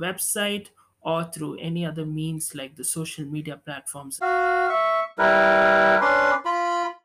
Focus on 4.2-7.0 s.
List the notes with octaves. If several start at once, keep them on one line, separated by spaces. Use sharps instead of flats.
F#4 F5
E5 C#6
G3 E4 A#4 B4
C#4 D4 B4 C6
F4 B5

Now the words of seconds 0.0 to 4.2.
website or through any other means like the social media platforms